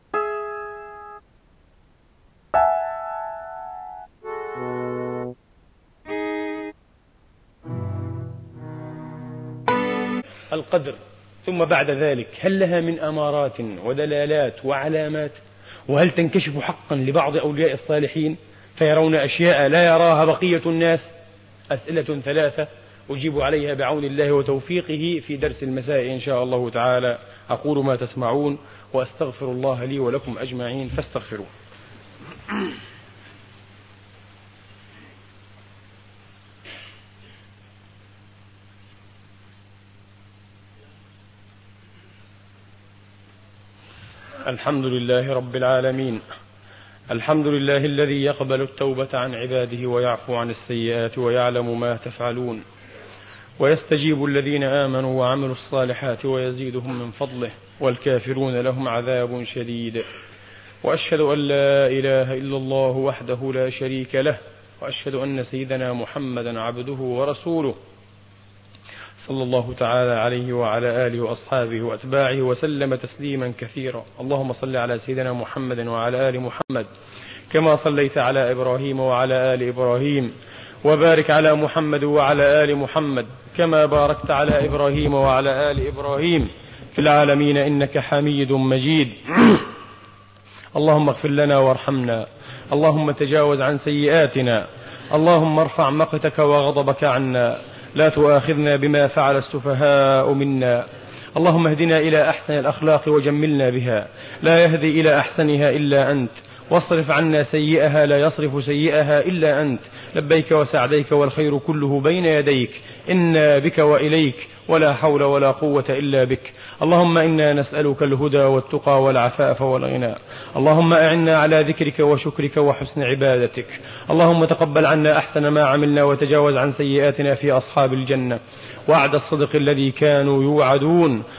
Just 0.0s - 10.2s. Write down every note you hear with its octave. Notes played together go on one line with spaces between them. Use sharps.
G#4 E5
E5 F#5 G#5 A5 E6
G#3 F#4 A4
B2
D#4 G#4
G2 B2 E3
B2 D#3
G3 B3 D4 A4 B4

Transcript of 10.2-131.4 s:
القدر ثم بعد ذلك هل لها من أمارات ودلالات وعلامات؟ وهل تنكشف حقا لبعض أولياء الصالحين فيرون أشياء لا يراها بقية الناس؟ أسئلة ثلاثة أجيب عليها بعون الله وتوفيقه في درس المساء إن شاء الله تعالى. أقول ما تسمعون وأستغفر الله لي ولكم أجمعين فاستغفروه. الحمد لله رب العالمين. الحمد لله الذي يقبل التوبة عن عباده ويعفو عن السيئات ويعلم ما تفعلون. ويستجيب الذين آمنوا وعملوا الصالحات ويزيدهم من فضله والكافرون لهم عذاب شديد. وأشهد أن لا إله إلا الله وحده لا شريك له وأشهد أن سيدنا محمدا عبده ورسوله. صلى الله تعالى عليه وعلى آله وأصحابه وأتباعه وسلم تسليما كثيرا. اللهم صل على سيدنا محمد وعلى آل محمد كما صليت على إبراهيم وعلى آل إبراهيم وبارك على محمد وعلى آل محمد كما باركت على إبراهيم وعلى آل إبراهيم. في العالمين إنك حميد مجيد. اللهم اغفر لنا وارحمنا. اللهم تجاوز عن سيئاتنا. اللهم ارفع مقتك وغضبك عنا. لا تؤاخذنا بما فعل السفهاء منا. اللهم اهدنا إلى أحسن الأخلاق وجملنا بها. لا يهدي إلى أحسنها إلا أنت. واصرف عنا سيئها لا يصرف سيئها إلا أنت. لبيك وسعديك والخير كله بين يديك. إنا بك وإليك ولا حول ولا قوة إلا بك. اللهم إنا نسألك الهدى والتقى والعفاف والغنى. اللهم أعنا على ذكرك وشكرك وحسن عبادتك. اللهم تقبل عنا أحسن ما عملنا وتجاوز عن سيئاتنا في أصحاب الجنة. وعد الصدق الذي كانوا يوعدون.